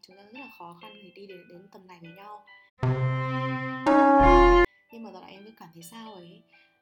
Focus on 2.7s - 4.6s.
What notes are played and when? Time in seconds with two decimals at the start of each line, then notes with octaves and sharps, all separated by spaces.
2.83 C3 C4
3.87 C#4 D#4
4.20 E1 F4